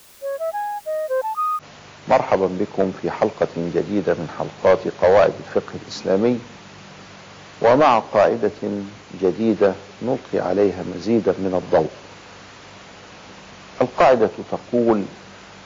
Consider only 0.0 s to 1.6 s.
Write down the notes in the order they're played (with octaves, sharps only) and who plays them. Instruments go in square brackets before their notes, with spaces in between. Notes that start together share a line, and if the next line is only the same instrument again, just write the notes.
[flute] C#5
E5
G#5
D#5
C5
A5
D#6